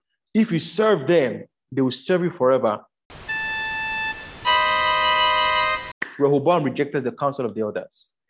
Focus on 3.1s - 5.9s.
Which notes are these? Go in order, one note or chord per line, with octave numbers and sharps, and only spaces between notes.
A5
C5 D#5 B5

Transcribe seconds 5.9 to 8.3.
Rehoboam rejected the counsel of the elders.